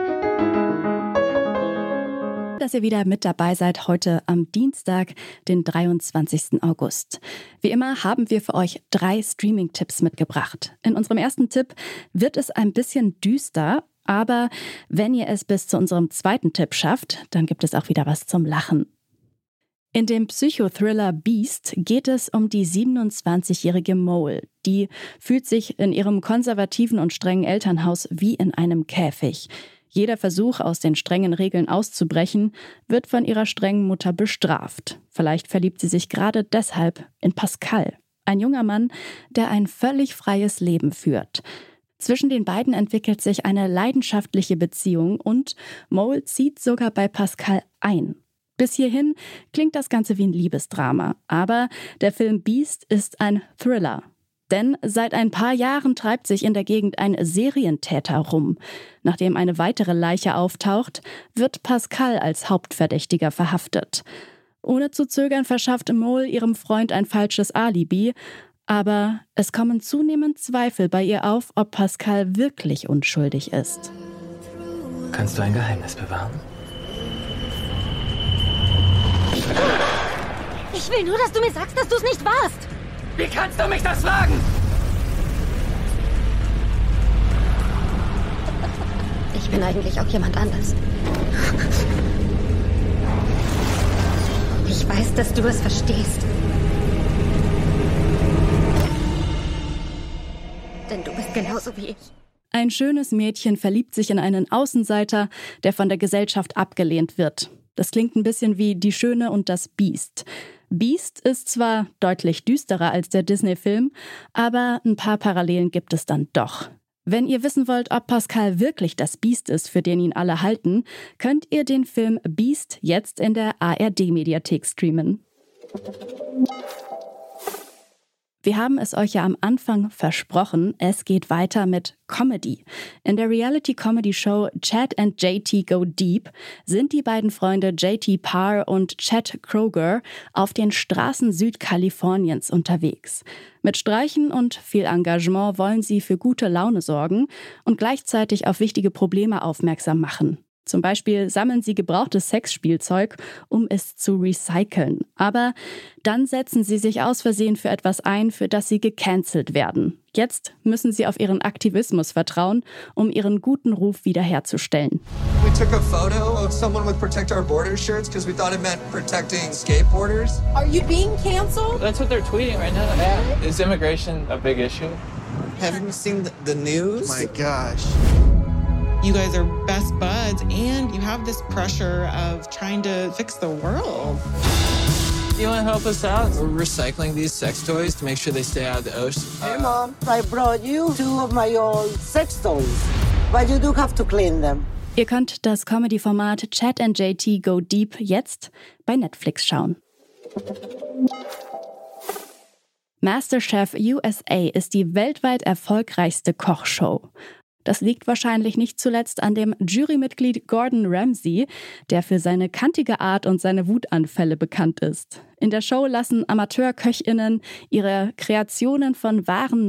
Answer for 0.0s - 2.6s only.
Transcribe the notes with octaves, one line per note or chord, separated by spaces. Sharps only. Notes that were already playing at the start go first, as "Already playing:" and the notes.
Already playing: F#4
D#4
D#4 G#4
G#2 E4
G#3 E4
D#3
G#3
G#3
E3 C#5
C#4
C#5
G#3
C5
E3
G#3
C#4
C#4
G#3
G#3